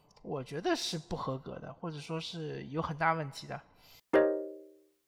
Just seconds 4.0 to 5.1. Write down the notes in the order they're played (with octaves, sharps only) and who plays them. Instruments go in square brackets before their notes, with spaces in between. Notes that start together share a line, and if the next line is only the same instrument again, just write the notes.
[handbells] D#4 G4 A#4 C5 C#5 D#5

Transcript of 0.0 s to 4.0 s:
我觉得是不合格的，或者说是有很大问题的。